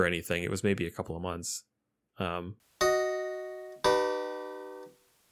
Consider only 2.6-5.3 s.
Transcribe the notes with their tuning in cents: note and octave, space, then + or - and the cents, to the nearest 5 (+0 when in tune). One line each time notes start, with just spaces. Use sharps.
F#4 +0 D#5 +0
D#4 -40 G4 -30 B4 +0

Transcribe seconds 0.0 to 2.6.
or anything it was maybe a couple of months um,